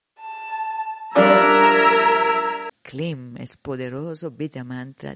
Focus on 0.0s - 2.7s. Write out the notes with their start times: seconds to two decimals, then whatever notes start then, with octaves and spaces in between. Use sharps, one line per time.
0.20 A5
1.15 F3 G3 D4 A#4 E5 A#5 E6 G#6